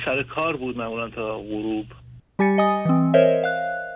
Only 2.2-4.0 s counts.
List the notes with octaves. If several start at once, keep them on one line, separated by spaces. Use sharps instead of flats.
G3 G4 G#5 A6 C#7
D#5 G#5 D#6
E3 C4
A#4 C5 C#5 D#5 E5
F5 F#6